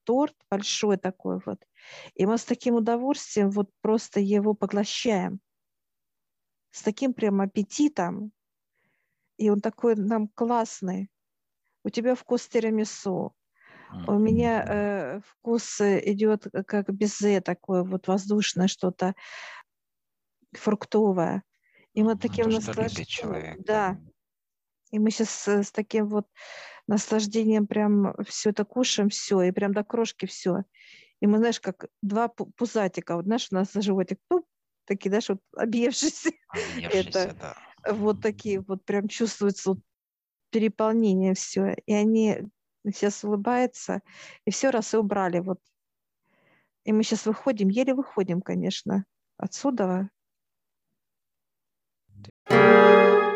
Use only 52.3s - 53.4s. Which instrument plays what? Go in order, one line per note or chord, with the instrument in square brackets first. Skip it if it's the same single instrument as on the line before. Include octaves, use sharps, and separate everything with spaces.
[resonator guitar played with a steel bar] G3 A#3 [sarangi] G#4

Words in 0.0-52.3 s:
торт большой такой вот, и мы с таким удовольствием вот просто его поглощаем с таким прям аппетитом, и он такой нам классный. У тебя вкус тирамису, у меня э, вкус идет как безе, такое вот воздушное что-то, фруктовое. И мы таким наслаждением... Да. И мы сейчас с, таким вот наслаждением прям все это кушаем, все, и прям до крошки все. И мы, знаешь, как два пузатика, вот знаешь, у нас животик, туп, такие, знаешь, вот объевшиеся. Это, да. Вот такие вот прям чувствуется вот переполнение все. И они сейчас улыбаются, и все раз и убрали. Вот. И мы сейчас выходим, еле выходим, конечно, отсюда. То